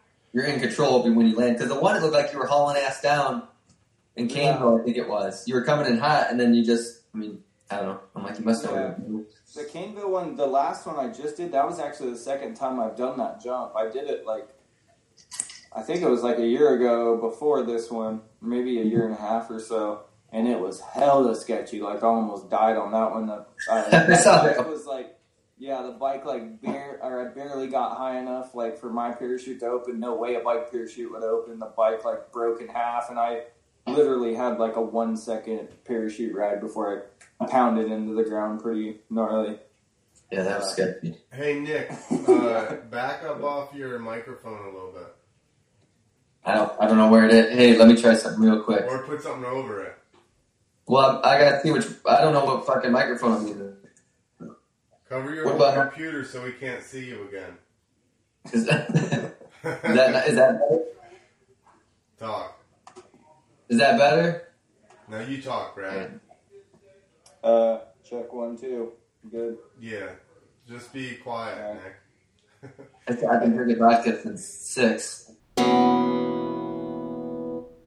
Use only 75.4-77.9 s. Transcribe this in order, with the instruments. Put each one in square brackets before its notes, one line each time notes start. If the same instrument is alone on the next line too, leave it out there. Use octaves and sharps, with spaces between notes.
[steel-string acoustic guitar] B2 E3 A#3 B3 C#4